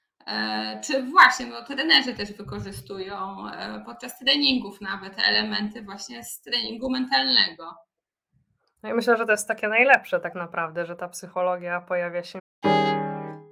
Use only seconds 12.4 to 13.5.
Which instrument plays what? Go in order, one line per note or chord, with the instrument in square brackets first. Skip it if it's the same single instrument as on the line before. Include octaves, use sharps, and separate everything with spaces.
[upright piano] D#3 G3 C#4 [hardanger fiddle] G#4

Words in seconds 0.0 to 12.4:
E, czy właśnie no, trenerzy też wykorzystują e, podczas treningów nawet elementy właśnie z treningu mentalnego. No i myślę, że to jest takie najlepsze tak naprawdę, że ta psychologia pojawia się